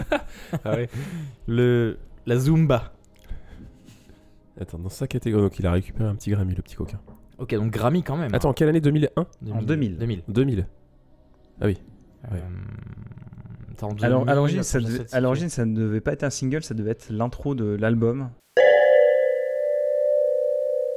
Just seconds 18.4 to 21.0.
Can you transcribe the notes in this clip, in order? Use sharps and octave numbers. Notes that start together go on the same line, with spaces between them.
B4 C5 D5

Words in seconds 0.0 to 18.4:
Ah ouais Le... La Zumba. Attends, dans sa catégorie, donc il a récupéré un petit Grammy, le petit coquin. Ok, donc Grammy quand même. Attends, quelle année 2001 En 2000. 2000. 2000. Ouais. Euh, attends, Alors, 2000, à l'origine, ça, ne devait pas être un single, ça devait être l'intro de l'album.